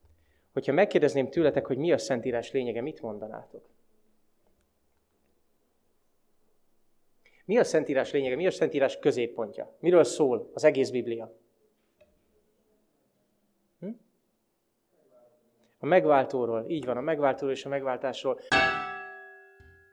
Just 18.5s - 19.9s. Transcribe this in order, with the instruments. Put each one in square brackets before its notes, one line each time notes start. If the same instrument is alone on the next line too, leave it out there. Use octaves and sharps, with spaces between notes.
[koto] G4 E5 F#5 [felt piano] G#6 E7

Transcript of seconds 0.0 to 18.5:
Hogyha megkérdezném tőletek, hogy mi a Szentírás lényege, mit mondanátok? Mi a Szentírás lényege? Mi a Szentírás középpontja? Miről szól az egész Biblia? A megváltóról, így van, a megváltóról és a megváltásról.